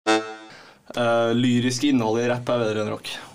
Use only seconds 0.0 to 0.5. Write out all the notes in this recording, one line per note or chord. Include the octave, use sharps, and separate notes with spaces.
A2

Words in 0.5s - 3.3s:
eh, Lyrisk innhold i rapp er bedre enn rock.